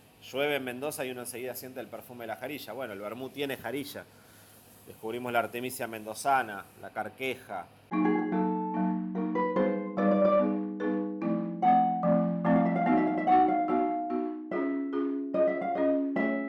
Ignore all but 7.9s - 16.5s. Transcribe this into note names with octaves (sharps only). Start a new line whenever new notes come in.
F#3 A#3 D#4 G#4
G#4
G#4
F#3 A#3 D#4 A4
F#3 A#3 D#4
F#3 A#3 D#4 A#4
B4
G3 B3 D#4 G#4 B4 C5
G3 B3 D#4 G#4 B4 D5
D5
D5
G3 B3 D#4 G#4 B4
G3 B3 D#4 G#4 B4
F3 A3 C4 E4
F3 A3 C4 E4 F#5
F3 A3 C4 E4
F3 A3 C4 E4 F5
F5
E5
F5
B3 D#4 F#4 F5
E5
F5
E5
B3 D#4 F#4 F#5
F5
B3 D#4 F#4 F5
B3 D#4 F#4
C#4 F4 G#4 E5
C#4 F4 G#4
C#4 F4 G#4 D#5
E5
F5
C#4 F4 G#4 D#5
A3 C#4 F4 G#4 C#5 E5